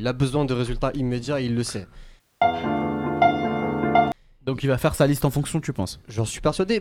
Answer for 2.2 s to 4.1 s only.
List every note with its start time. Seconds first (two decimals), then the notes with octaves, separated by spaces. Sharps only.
2.41 E2 F5
2.62 D3 A3 D4 F4
2.82 E2
3.02 D3 A3 D4 F4
3.22 E2 F5
3.43 D3 A3 D4 F4
3.62 E2
3.82 D3 A3 D4 F4
3.95 F5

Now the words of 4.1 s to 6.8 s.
Donc il va faire sa liste en fonction, tu penses J'en suis persuadé.